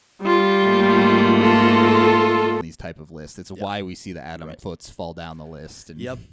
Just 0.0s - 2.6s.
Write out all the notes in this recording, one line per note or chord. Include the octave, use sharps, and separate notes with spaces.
G3 F4
G#2 A3 A#3
F4 A4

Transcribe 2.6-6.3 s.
these type of lists. It's why we see the Adam Footes fall down the list. And Yep,